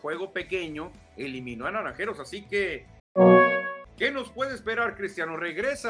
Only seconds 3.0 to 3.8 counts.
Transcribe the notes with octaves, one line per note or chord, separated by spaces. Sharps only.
B2 F#3 A#3 C#5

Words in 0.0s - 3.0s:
juego pequeño eliminó a Naranjeros. Así que,